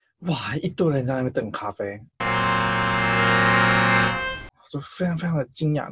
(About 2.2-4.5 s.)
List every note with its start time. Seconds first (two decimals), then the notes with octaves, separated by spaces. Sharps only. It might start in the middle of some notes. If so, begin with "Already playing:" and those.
Already playing: A#2 F#3 C4 C5
3.16 A#4
3.53 A#4
3.89 C5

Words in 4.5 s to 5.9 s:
就非常非常的惊讶。